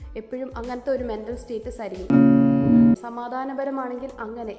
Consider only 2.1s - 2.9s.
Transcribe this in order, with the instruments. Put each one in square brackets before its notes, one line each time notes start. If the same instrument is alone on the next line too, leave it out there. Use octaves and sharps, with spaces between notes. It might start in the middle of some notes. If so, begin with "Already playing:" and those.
Already playing: [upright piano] A#1 A#2 F3 A#3 [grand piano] C#3
[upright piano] D#2 D#3 A#3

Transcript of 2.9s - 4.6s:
സമാധാനപരമാണെങ്കിൽ അങ്ങനെ.